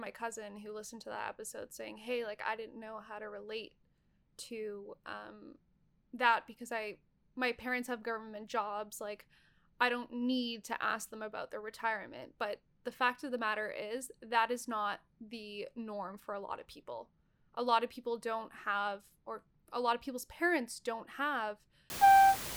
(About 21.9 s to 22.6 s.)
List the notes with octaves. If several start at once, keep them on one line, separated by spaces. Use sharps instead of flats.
G5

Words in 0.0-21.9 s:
my cousin who listened to that episode saying, "Hey, like I didn't know how to relate to um that because I my parents have government jobs, like I don't need to ask them about their retirement, but the fact of the matter is that is not the norm for a lot of people. A lot of people don't have or a lot of people's parents don't have